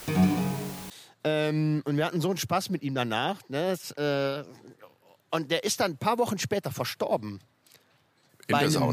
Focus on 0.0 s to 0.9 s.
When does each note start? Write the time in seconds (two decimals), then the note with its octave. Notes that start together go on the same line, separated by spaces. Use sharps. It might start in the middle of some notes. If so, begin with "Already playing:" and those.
0.08 D#3
0.15 F#2
0.22 D3
0.30 F2
0.37 C#3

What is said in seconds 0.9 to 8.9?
Ähm, und wir hatten so einen Spaß mit ihm danach. Ne? Das, äh, und der ist dann ein paar Wochen später verstorben. In bei einem Sauna.